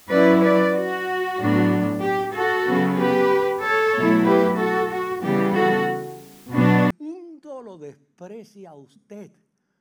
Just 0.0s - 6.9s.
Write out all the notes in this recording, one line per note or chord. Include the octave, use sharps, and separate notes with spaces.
F#3 C#4 E4 B4 D5
B4 D5
F#4
A2 F#3 B3 D4
G4
F#4 A4
C#3 F#3 B3
G4 B4
A4 C#5
B2 F#3 A3 E4
G4 B4
F#4 A4
F#4
C#3 E3 G3 B3 G4
F#4 A4
B2 F#3 B3 D4 F#4